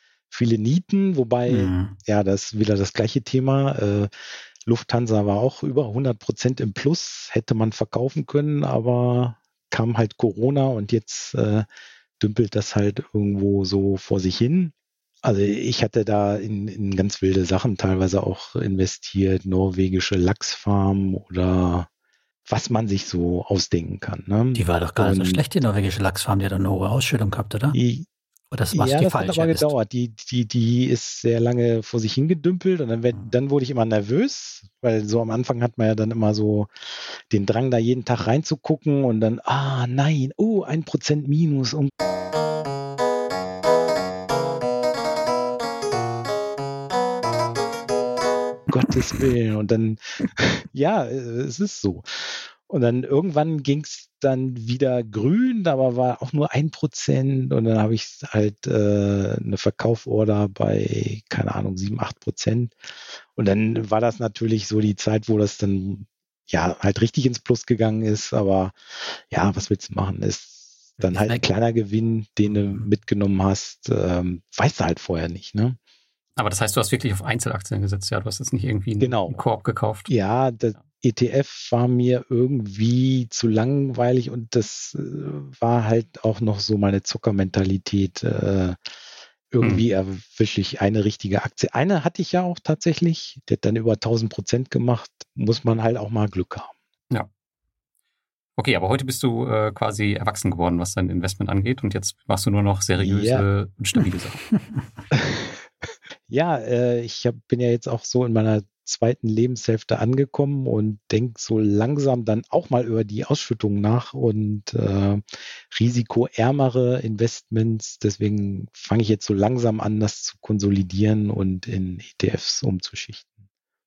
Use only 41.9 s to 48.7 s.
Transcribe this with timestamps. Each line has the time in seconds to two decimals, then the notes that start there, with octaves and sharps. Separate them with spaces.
42.00 F#2 D#4
42.33 D#3 A#3
42.65 C#3
42.98 G#3 B3
43.30 F#2 C#4
43.63 E3 G#3 B3 D#4
43.88 D#4
43.96 F#2 C#4
44.29 C#3 E3 A#3 A#4
44.61 B2
44.83 D#4
44.94 A#3 C#4
45.05 D#4
45.16 D#4
45.27 B2 E4
45.60 A#3 C#4
45.82 G#4
45.92 A#2 F#4
46.25 G#3 C#4
46.58 C#3
46.90 F#3 B3
47.23 A#2 E4
47.33 D#4
47.39 E4
47.55 A#3 C#4 G#4
47.73 A#4
47.89 B2 G#4
48.17 E4
48.21 G#3 B3 F#4